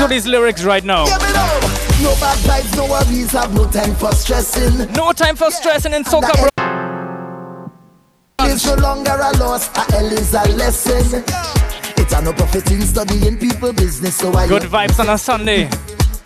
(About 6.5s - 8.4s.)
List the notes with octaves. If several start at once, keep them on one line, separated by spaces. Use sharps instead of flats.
C3 F3 F#3 G#4 A4 C5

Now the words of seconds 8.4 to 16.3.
L is no longer a loss, a L is a lesson. It's a no profit in studying people business, so I Good vibes on a Sunday.